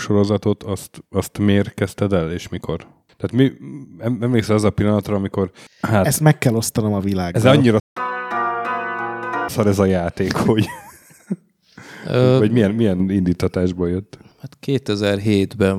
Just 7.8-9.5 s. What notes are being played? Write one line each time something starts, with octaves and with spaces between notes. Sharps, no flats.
F#3 B3 B4
A#2 A#3 A#4
F#3 B3 B4
A#2
B4
D3 A#3 A#4